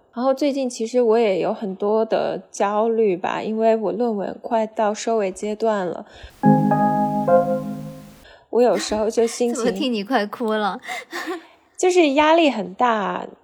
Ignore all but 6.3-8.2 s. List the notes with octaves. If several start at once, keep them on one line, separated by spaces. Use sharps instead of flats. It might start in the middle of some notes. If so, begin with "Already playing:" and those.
D#3 G#3 C4 G#5
D#5 G#5
C5 F5